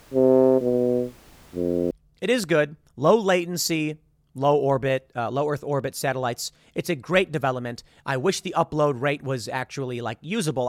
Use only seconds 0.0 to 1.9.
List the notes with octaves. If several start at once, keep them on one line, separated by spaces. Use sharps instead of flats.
C3
B2
F2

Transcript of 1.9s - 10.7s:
It is good. Low latency, low orbit, uh, low Earth orbit satellites. It's a great development. I wish the upload rate was actually like usable.